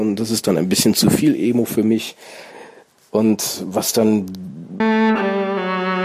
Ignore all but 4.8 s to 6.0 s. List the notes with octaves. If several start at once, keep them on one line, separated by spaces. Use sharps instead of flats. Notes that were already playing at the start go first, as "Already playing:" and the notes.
Already playing: A3
G3
F#3